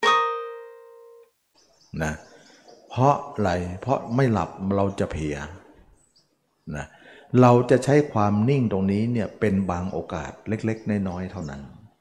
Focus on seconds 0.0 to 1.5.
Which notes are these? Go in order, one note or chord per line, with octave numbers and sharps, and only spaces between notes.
A#4 C5 C#6 D#6